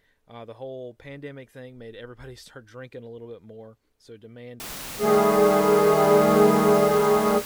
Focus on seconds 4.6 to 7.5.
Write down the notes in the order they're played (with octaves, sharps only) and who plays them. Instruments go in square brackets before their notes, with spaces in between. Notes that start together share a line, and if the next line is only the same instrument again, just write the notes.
[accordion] D#3 G3 A3 G#4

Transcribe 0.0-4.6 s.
Uh, the whole pandemic thing made everybody start drinking a little bit more, so demand